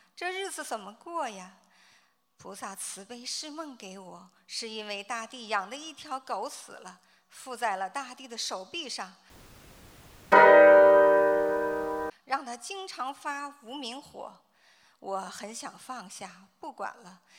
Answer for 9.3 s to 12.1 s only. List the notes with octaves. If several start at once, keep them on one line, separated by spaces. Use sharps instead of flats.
G3 D#4 A#4 B4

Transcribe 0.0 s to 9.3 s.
这日子怎么过呀？菩萨慈悲施梦给我，是因为大地养的一条狗死了，附在了大地的手臂上，